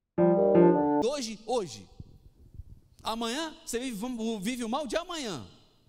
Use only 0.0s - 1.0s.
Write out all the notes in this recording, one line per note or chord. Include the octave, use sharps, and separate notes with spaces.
F3 G3
D#2
F3 D4
D3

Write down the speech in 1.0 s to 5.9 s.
hoje, hoje. Amanhã você vive, vive o mal de amanhã,